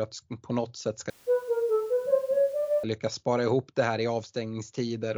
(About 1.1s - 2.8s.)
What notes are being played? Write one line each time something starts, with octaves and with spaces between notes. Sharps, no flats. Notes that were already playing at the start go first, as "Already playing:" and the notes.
B4
A#4
A4
B4
C#5
C5
C5
C#5
D5
D5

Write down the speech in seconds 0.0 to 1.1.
du att på något sätt ska